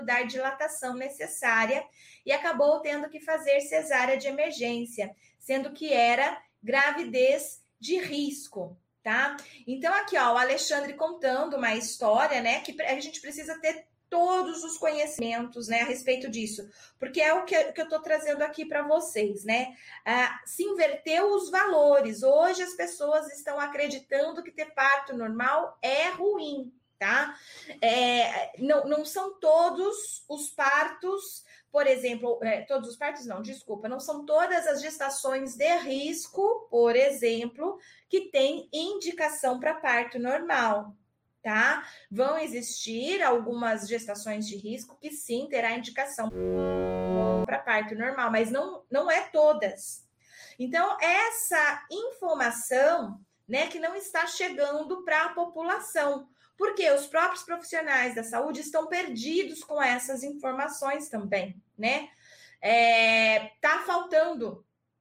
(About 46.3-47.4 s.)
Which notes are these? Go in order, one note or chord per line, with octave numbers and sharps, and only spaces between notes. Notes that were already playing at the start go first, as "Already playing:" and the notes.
Already playing: F#2
C#4
F#3
A2 A3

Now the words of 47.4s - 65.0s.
para parto normal, mas não, não é todas. Então, essa informação, né, que não está chegando para a população. Porque os próprios profissionais da saúde estão perdidos com essas informações também, né? É, tá faltando